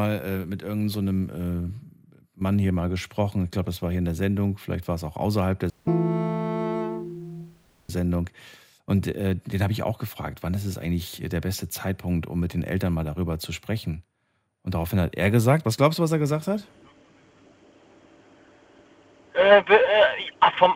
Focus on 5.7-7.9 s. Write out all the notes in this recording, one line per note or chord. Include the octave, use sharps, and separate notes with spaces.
E3 A3 F4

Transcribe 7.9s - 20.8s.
Sendung. Und äh, den habe ich auch gefragt, wann ist es eigentlich der beste Zeitpunkt, um mit den Eltern mal darüber zu sprechen? Und daraufhin hat er gesagt, was glaubst du, was er gesagt hat? Äh, äh, vom